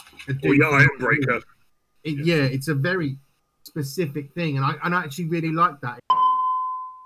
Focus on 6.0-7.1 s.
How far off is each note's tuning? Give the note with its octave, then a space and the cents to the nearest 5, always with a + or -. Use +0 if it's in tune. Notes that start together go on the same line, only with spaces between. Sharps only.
C6 -40